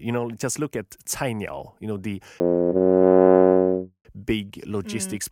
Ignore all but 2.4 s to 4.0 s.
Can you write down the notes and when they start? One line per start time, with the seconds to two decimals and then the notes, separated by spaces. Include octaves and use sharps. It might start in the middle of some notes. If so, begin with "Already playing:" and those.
Already playing: F2
2.73 F#2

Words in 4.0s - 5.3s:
big logistics mm.